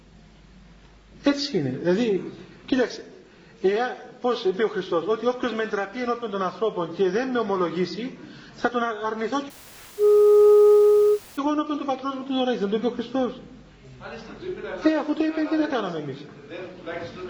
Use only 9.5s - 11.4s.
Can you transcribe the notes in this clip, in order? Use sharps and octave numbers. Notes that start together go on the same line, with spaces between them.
G#4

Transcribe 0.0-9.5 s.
Έτσι είναι. Δηλαδή, κοίταξε, εάν, πώς είπε ο Χριστός, ότι όποιος με εντραπεί ενώπιον των ανθρώπων και δεν με ομολογήσει, θα τον αρνηθώ κι